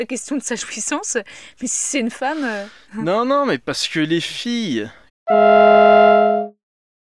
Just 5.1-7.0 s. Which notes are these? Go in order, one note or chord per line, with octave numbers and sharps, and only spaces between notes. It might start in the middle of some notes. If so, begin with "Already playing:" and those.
G#3 E5 F5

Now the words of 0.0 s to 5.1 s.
question de sa jouissance. Mais si c'est une femme. euh, Non, non, mais parce que les filles.